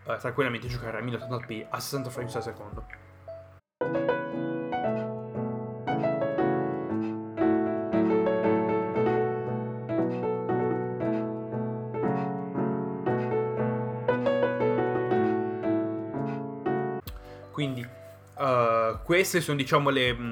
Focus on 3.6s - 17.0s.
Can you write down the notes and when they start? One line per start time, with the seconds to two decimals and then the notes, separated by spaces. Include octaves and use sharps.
3.81 C#3 E3 B3 B4
3.95 C#5
4.09 B4
4.32 C#3 E3 B3
4.72 F#5
4.84 B2 A3 E5
5.35 B2 A3
5.87 C#3 E3 A3 F#5
6.03 E5
6.21 C#5
6.38 C#3 E3 A3 F#4
6.89 A2 A3
7.37 E4
7.41 A2 A3 F#4
7.66 E4
7.92 A2 F#3 A3 E4
8.10 A4
8.26 C#5
8.43 A2 F#3 A3 A4
8.69 A4
8.95 B2 A3 A4
9.06 F#4
9.16 A4
9.47 B2 A3
9.89 E4
9.97 B2 F#3 B3 F#4
10.23 A4
10.49 B2 F#3 B3 F#4
10.59 A4
10.71 F#4
11.00 B2 A3 E4
11.52 B2 A3
11.94 A4
12.03 C#3 F#3 A3 F#4
12.55 C#3 F#3 A3
13.06 B2 A3 F#4
13.31 A4
13.57 B2 A3
14.08 B2 B3 B4
14.26 C#5
14.43 B4
14.60 B2 B3 A4
14.78 F#4
14.95 F#4
15.11 A3 F#4
15.16 A2
15.63 A2 A3 E4
16.14 C#3 A3
16.66 C#3 A3 F#4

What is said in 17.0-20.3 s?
Quindi Uh, queste sono diciamo le,